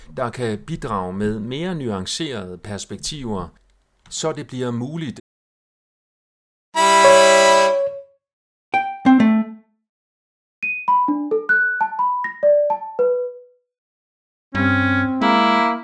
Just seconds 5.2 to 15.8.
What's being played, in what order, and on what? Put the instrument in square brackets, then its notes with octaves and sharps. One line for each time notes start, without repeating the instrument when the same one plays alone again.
[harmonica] G3 E4 B5
[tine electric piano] C#5
[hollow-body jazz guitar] G5
C4
A3
[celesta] D#7
B5
D4
A4
F#6
A5
B5
A#6
D5
A5
B4
[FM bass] G2 [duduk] C4 [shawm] C#4
[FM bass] G#3 [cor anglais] A#3 [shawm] E4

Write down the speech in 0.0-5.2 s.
der kan bidrage med mere nuancerede perspektiver, så det bliver muligt